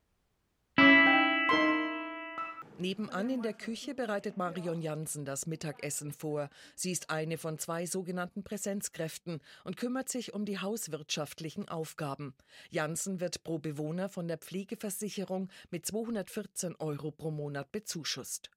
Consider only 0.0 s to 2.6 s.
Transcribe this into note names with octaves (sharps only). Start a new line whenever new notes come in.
C#4 E4 D6
D#4 E5 G5
D#4 A#4 C6
E6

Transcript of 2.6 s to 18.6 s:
Nebenan in der Küche bereitet Marion Jansen das Mittagessen vor. Sie ist eine von zwei sogenannten Präsenzkräften und kümmert sich um die hauswirtschaftlichen Aufgaben. Jansen wird pro Bewohner von der Pflegeversicherung mit 214 Euro pro Monat bezuschusst.